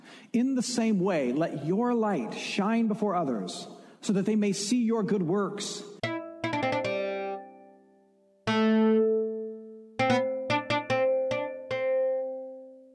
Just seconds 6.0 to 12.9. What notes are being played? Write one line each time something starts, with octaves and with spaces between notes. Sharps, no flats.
E4
E4
D4
C4
D4
G3
A3
C4
B3
D4
D4
C4
D4
C4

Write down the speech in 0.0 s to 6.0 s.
In the same way, let your light shine before others, so that they may see your good works